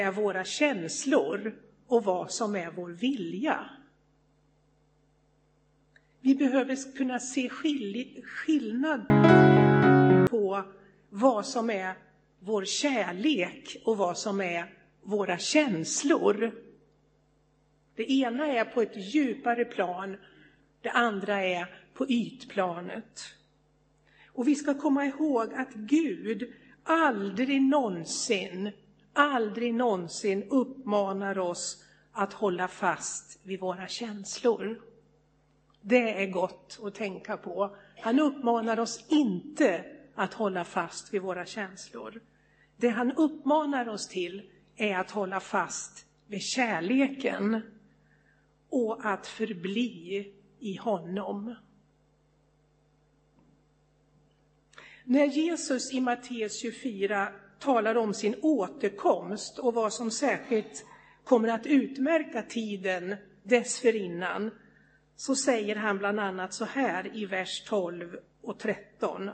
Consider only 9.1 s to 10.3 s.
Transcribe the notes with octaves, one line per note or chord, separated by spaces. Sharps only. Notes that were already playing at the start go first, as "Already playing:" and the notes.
Already playing: C#3 G#3 E4
E4
C#3 F#4
G#3
C#3 F#4
F#3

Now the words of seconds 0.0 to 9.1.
är våra känslor och vad som är vår vilja. Vi behöver kunna se skillnad